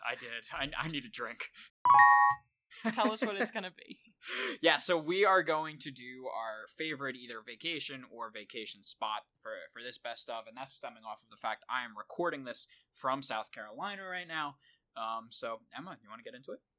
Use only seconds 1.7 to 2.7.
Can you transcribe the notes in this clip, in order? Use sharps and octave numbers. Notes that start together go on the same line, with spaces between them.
G#5 B5 C#6 A#6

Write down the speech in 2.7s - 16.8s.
Tell us what it's gonna be. yeah, so we are going to do our favorite either vacation or vacation spot for for this best of, and that's stemming off of the fact I am recording this from South Carolina right now. Um, so Emma, you want to get into it?